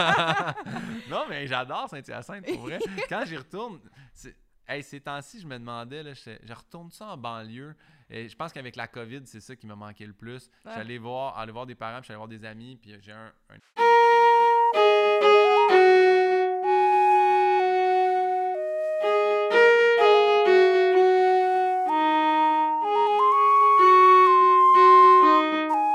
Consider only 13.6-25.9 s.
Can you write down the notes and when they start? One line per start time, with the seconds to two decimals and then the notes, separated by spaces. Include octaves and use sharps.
13.78 A#4 A#5
14.73 G#4 D#5
15.21 G#4 C#5
15.33 D#5
15.45 F#5
15.57 A#5
15.69 F#4 F#5
16.64 F#4 G#5
17.12 F#4
17.60 F#5
18.55 D#5
19.02 G#4
19.50 A#4
19.97 G#4 F5
20.05 D#5
20.14 F5
20.46 F#4
20.93 F#4 F#5
21.89 D#4 A#5
22.84 G#4 G#5
22.96 A#5
23.07 G#5
23.19 C6
23.32 G#4 C#6
23.79 F#4
24.27 C6
24.75 F#4
25.22 D#4
25.69 A#5
25.74 G#5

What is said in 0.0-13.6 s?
non, mais j'adore Saint-Hyacinthe, pour vrai. Quand j'y retourne, c'est- hey, ces temps-ci, je me demandais, là, je, je retourne ça en banlieue. Et je pense qu'avec la COVID, c'est ça qui m'a manqué le plus. Ouais. J'allais voir, aller voir des parents, puis j'allais voir des amis, puis j'ai un, un